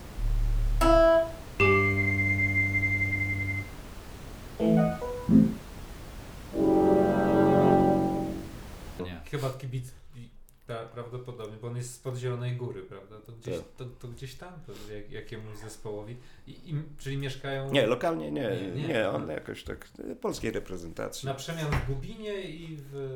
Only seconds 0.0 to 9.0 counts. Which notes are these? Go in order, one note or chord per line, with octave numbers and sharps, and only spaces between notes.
D1
E4
G2 G4 D6 C7
E3 A3
D#5 F#5
B4
B1 E2 A2 C3
F#1 G3